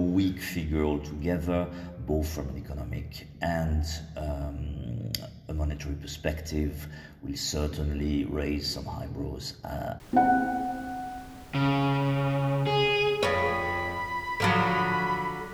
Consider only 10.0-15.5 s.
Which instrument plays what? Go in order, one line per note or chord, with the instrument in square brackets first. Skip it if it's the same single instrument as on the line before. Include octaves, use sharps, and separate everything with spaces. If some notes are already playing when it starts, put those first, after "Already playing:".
[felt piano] C4 F#5
[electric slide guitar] C#3
G#4
[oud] F2 C#5 [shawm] B5
[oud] D3 F3 F#3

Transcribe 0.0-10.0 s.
weak figure altogether, both from an economic and um, a monetary perspective, will certainly raise some eyebrows uh,